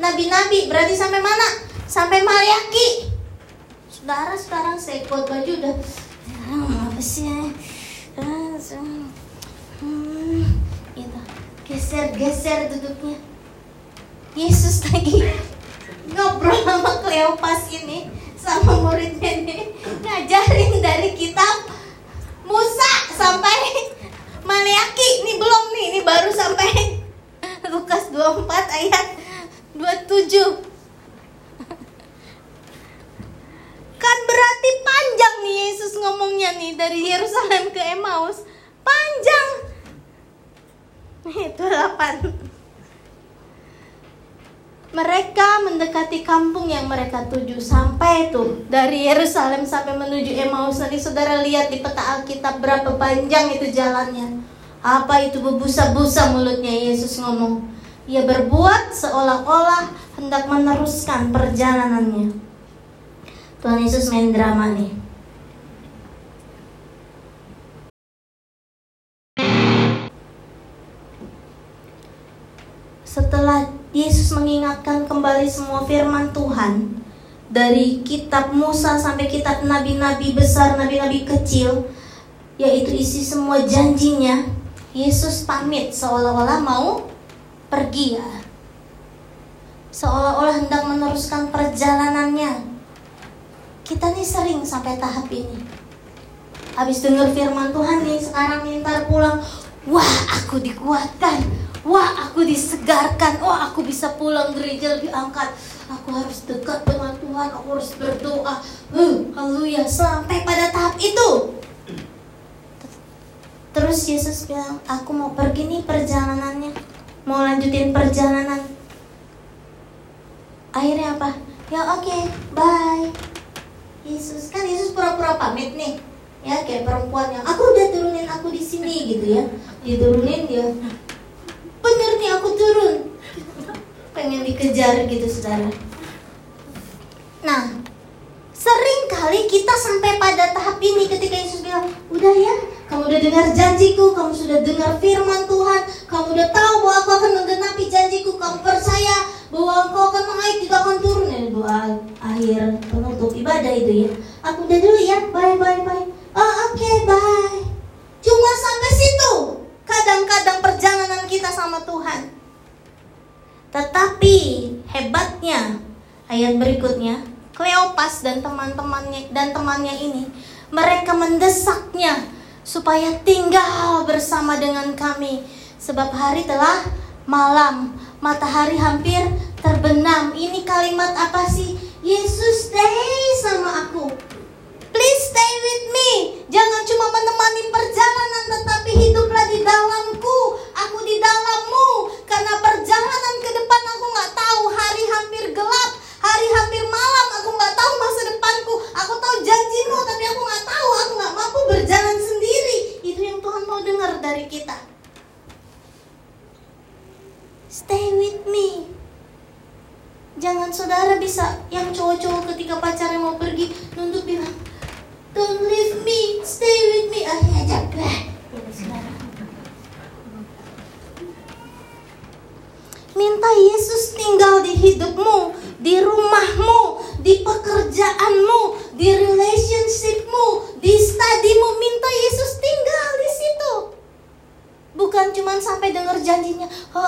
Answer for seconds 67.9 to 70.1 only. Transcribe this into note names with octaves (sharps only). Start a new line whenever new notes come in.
A#2 D#3 G3 C4